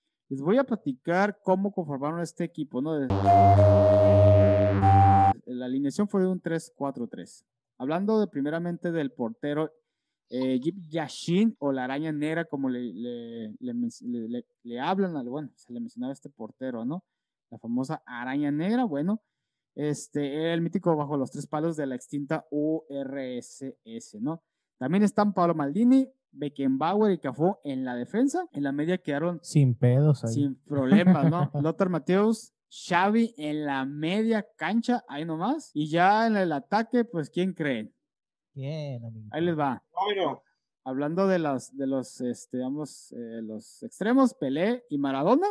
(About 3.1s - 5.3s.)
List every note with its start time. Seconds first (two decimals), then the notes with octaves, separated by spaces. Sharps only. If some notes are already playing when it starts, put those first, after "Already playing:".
Already playing: G2
3.25 F5
3.57 D#5
4.82 G2 G5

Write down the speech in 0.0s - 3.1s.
Les voy a platicar cómo conformaron este equipo, ¿no?